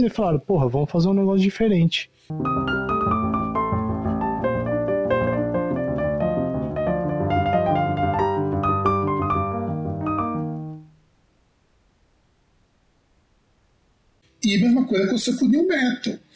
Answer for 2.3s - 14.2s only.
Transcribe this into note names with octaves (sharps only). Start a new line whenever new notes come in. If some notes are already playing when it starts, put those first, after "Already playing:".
Already playing: D#3
C3
D#6
C2
F6
G3
A3 D#6
D#6
A2
D6
A1
D6
A1
A3 C6
A2
A1
A1
G3 A5
A#2
C5
A#1
D5
D4
G3 D5
A#2
C5
A#1
C5
D4 D5
F3 C5
C3
D5
D2
D5
D2
F3 D#5
C3
D2
D2
D#5
F3 D5
D3
D5
G2
F5
G2
F5
F3 D#5
D3 G5
F5
G2
F5
G2
A5
G3 A#5
D3
G2
D#6
G2
G3 D6
D3
C6
G2 D#6
G2 D6
A#3
D#3
G2
D#4
D#6
A#3 D6
D#3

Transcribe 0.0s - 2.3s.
e falaram, porra, vamos fazer um negócio diferente.